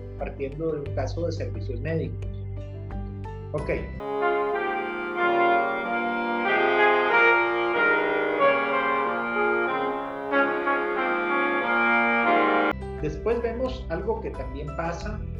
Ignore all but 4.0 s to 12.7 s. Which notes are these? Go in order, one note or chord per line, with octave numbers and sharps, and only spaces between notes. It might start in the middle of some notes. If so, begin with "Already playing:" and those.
Already playing: C#3 G#3
F4
G#2 F3 A#3 G4
C#3 G3 A#3 F4
G2 F3 A#3
C3 F3 G#3 G4
G#4
A#2 F3 A#3 A#4
G2 D#3 G#3 A#4
C#3 G3 A#3 C#5
C5
A#2 F3 A#3
G#4
C#3 G#3 C4
G#2 F3 G#3 C#4
C#4
G#2 F3 A#3 C4
C#4
A#2 F3 A#3
G#2 D#3 G3 A#3 F4